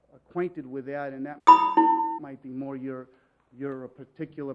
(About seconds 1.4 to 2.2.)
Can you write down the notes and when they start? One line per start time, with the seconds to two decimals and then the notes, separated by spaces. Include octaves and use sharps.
1.47 E4 B5 D#6
1.77 E4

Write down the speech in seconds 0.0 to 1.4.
acquainted with that, and that